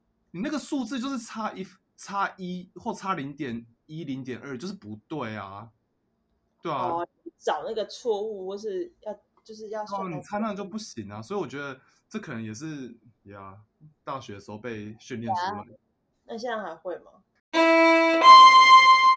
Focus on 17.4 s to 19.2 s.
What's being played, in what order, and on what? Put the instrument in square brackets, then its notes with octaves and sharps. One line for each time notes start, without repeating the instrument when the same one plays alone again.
[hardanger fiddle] E4
C6